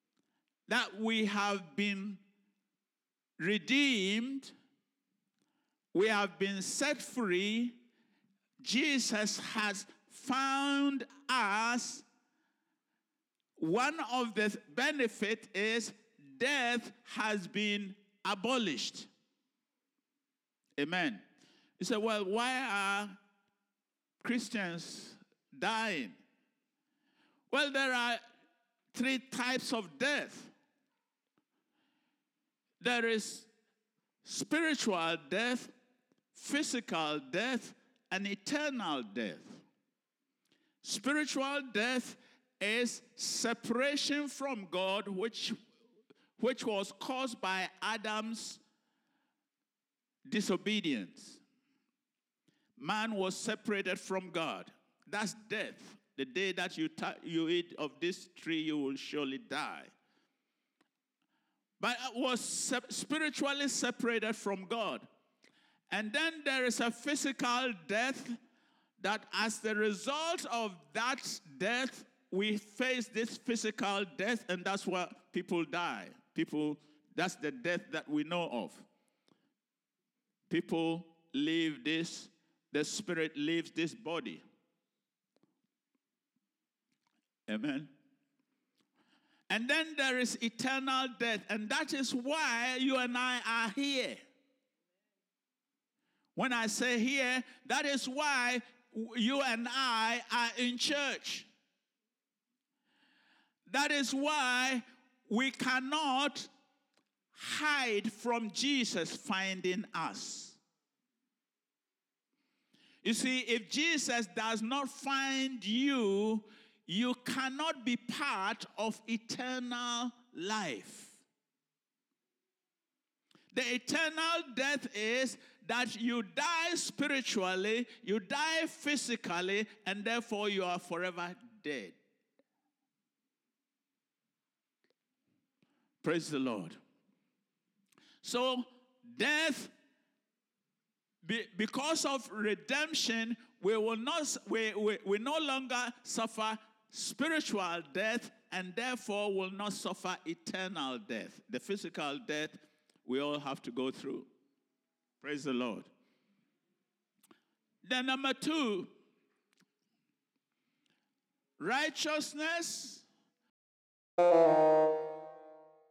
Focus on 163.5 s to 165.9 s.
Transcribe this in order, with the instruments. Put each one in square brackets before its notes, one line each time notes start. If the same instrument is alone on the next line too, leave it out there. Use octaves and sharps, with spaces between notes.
[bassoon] F3
E3
D#3